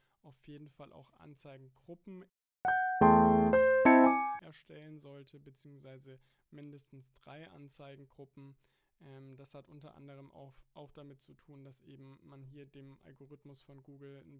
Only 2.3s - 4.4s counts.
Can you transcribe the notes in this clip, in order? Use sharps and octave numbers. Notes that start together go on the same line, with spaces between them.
F#5 G6
E2 A3 G#4 G5 A5 C6
C5 G6
C4 E4 D#5 A5 G#6 C#7
G#5 D6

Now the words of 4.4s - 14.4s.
erstellen sollte, beziehungsweise mindestens drei Anzeigengruppen. Ähm, das hat unter anderem auch, auch damit zu tun, dass eben man hier dem Algorithmus von Google ein